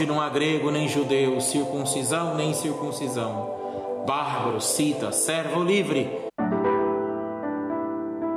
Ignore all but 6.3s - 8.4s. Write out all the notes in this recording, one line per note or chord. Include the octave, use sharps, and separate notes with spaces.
A2 F#3 D4 F#4
E4 G4
G4 B4
E4
D4
E4
E4